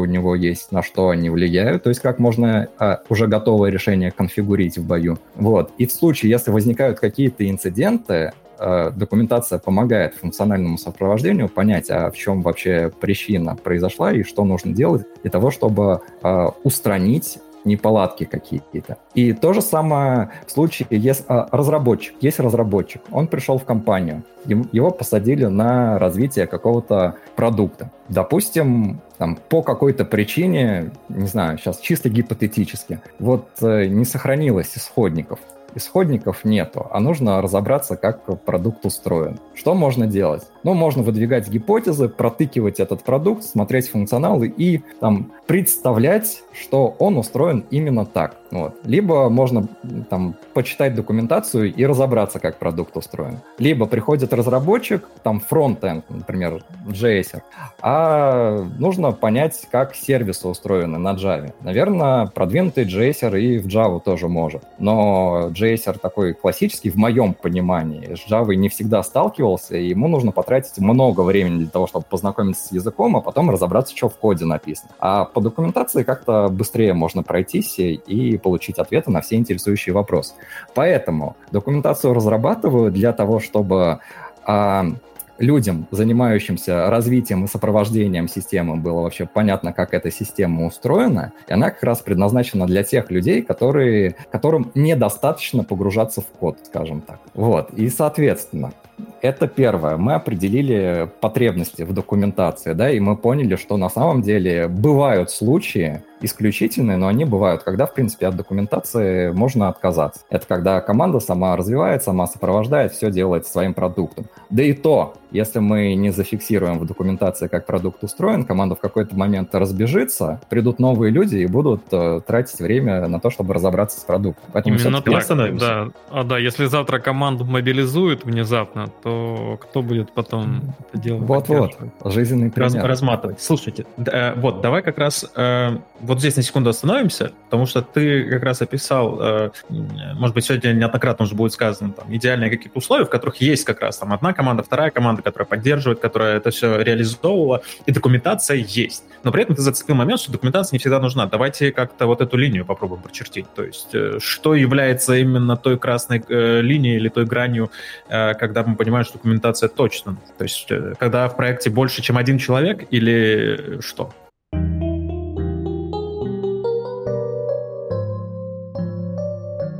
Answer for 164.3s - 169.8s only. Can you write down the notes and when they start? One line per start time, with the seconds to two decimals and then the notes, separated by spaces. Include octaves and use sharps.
164.53 E2 C#3 E3 G3 D#4
164.81 E4
165.09 F4
165.37 E2 C#3 E3 G3 G4
165.66 G4
165.93 G#4
166.21 B2 G3 G4
166.43 G4
166.64 A#4
166.85 B4
167.06 B2 G3 D5
167.49 C#5
167.90 G#2 F3 C5
168.75 G#2 F3 C#5
169.18 D5
169.60 D#3 F#3 C#5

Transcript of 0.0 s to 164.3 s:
него есть, на что они влияют, то есть как можно а, уже готовое решение конфигурить в бою. Вот. И в случае, если возникают какие-то инциденты, а, документация помогает функциональному сопровождению понять, а в чем вообще причина произошла и что нужно делать для того, чтобы а, устранить неполадки какие-то. И то же самое в случае, если а, разработчик, есть разработчик, он пришел в компанию, его посадили на развитие какого-то продукта. Допустим, там, по какой-то причине, не знаю, сейчас чисто гипотетически, вот э, не сохранилось исходников исходников нету, а нужно разобраться, как продукт устроен. Что можно делать? Ну, можно выдвигать гипотезы, протыкивать этот продукт, смотреть функционалы и там представлять, что он устроен именно так. Вот. Либо можно там почитать документацию и разобраться, как продукт устроен. Либо приходит разработчик, там фронтенд, например, JS, а нужно понять, как сервисы устроены на Java. Наверное, продвинутый JS и в Java тоже может. Но JS такой классический, в моем понимании, с Java не всегда сталкивался, и ему нужно потратить много времени для того, чтобы познакомиться с языком, а потом разобраться, что в коде написано. А по документации как-то быстрее можно пройтись и получить ответы на все интересующие вопросы. Поэтому документацию разрабатываю для того, чтобы а, людям, занимающимся развитием и сопровождением системы, было вообще понятно, как эта система устроена. И она как раз предназначена для тех людей, которые, которым недостаточно погружаться в код, скажем так. Вот. И, соответственно, это первое. Мы определили потребности в документации, да, и мы поняли, что на самом деле бывают случаи, исключительные, но они бывают, когда, в принципе, от документации можно отказаться. Это когда команда сама развивает, сама сопровождает, все делает своим продуктом. Да и то, если мы не зафиксируем в документации, как продукт устроен, команда в какой-то момент разбежится, придут новые люди и будут э, тратить время на то, чтобы разобраться с продуктом. Поэтому Именно так, да. А да, если завтра команду мобилизуют внезапно, то кто будет потом это делать? Вот-вот, жизненный пример. Раз, разматывать. Слушайте, э, вот, давай как раз э, вот здесь на секунду остановимся, потому что ты как раз описал, э, может быть, сегодня неоднократно уже будет сказано, там, идеальные какие-то условия, в которых есть как раз там одна команда, вторая команда, которая поддерживает, которая это все реализовывала, и документация есть. Но при этом ты зацепил момент, что документация не всегда нужна. Давайте как-то вот эту линию попробуем прочертить. То есть, э, что является именно той красной э, линией или той гранью, э, когда мы понимаем, что документация точно. То есть, э, когда в проекте больше, чем один человек или что?